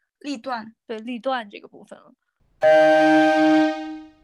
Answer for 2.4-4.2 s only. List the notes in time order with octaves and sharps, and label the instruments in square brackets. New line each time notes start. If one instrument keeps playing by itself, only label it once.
[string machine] D#4 [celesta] D#5 [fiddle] G5